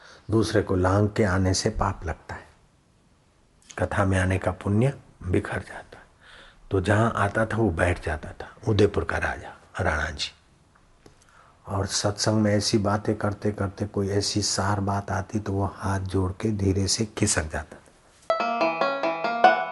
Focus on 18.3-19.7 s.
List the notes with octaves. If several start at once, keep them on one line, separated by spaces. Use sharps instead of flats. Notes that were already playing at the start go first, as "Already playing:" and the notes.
Already playing: E5
A#3
E3
C#4
E3
A#3
E3 F#5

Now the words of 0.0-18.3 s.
दूसरे को लांग के आने से पाप लगता है। कथा में आने का पुण्य बिखर जाता। है तो जहाँ आता था, वो बैठ जाता था। उदयपुर का राजा, राणा जी। और सत्संग में ऐसी बातें करते करते कोई ऐसी सार बात आती तो वो हाथ जोड़ के धीरे से खिसक जाता